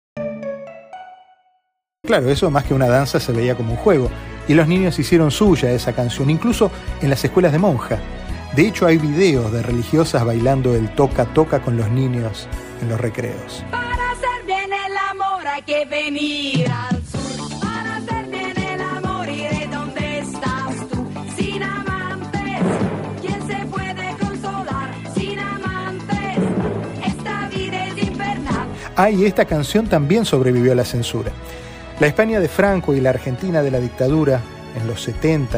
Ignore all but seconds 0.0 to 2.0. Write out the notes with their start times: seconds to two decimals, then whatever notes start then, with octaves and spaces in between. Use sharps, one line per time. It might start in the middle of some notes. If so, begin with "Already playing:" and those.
0.17 D3 A3 D5
0.43 C#5
0.67 E5
0.93 F#5